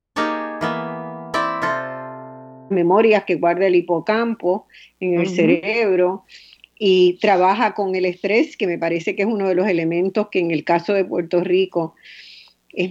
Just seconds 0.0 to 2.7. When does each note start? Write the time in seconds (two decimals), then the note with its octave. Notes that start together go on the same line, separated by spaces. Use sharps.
0.16 A#3 D#4 G4 G#4 C#5 A5
0.61 E3 A#3 B3
1.34 C4 E4 D5 E5 G5
1.62 C3 F4 A4 C5